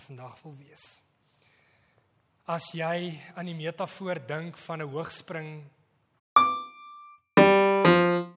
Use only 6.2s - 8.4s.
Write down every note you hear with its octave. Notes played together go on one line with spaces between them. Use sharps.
D6
G3
F3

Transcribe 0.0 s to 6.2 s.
vandag wil wees. As jy aan die metafoor dink van 'n hoogspring